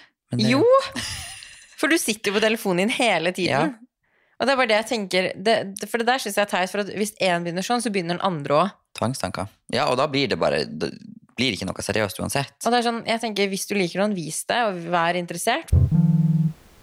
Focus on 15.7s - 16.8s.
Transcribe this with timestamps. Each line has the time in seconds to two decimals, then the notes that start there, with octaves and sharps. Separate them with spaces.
15.72 E2 G2 C3
15.91 D#3 F3